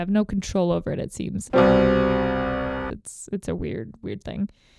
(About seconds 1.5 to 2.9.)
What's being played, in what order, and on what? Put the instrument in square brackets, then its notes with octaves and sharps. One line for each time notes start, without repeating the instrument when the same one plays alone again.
[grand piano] C2 B2 G3 [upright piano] C4